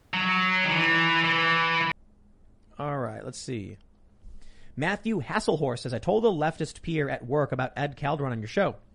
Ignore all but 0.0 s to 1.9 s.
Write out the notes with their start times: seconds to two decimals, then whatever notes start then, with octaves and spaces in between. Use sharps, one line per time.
0.14 F#3
0.64 D#3
0.68 E3
1.24 E3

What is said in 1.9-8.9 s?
All right. Let's see. Matthew Hasselhorst says, I told a leftist peer at work about Ed Calderon on your show.